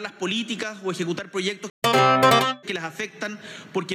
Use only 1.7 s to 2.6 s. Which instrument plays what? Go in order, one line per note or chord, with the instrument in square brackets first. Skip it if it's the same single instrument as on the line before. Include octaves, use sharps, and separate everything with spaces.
[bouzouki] A#3
C3 D#3 G3 C4
C4
A#3
C4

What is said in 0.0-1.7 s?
las políticas o ejecutar proyectos